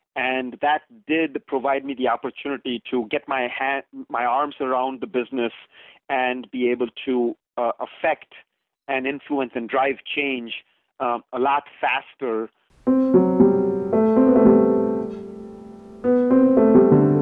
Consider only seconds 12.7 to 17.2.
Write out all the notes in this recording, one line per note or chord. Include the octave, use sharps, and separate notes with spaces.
C4
F#3
G3
A3
C4
B3
A3
G3
B3
C4
A3
G3
D3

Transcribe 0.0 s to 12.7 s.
and that did provide me the opportunity to get my hand, my arms around the business and be able to uh, affect and influence and drive change um, a lot faster